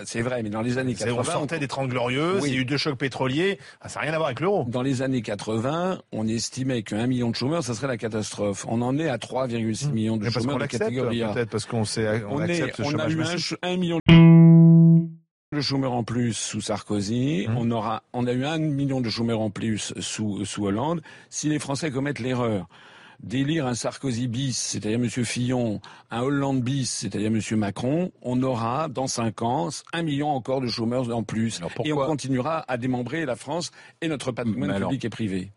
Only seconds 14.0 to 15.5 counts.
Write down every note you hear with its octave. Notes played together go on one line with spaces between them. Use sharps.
E3